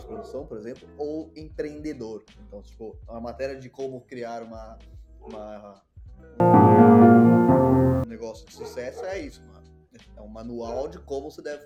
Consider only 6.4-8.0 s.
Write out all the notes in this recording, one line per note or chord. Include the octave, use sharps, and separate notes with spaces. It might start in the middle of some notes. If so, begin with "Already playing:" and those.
Already playing: A#2 F3
G#2
A#3
F4
F3
F2 C3
C4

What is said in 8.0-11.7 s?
negócio de sucesso é isso, mano. É um manual de como se deve